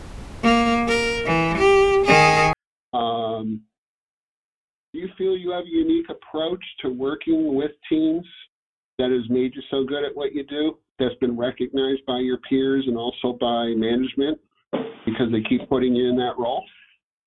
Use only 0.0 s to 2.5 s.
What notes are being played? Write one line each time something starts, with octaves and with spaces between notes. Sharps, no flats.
A#3
A#4
E3
G4
D#3 G#4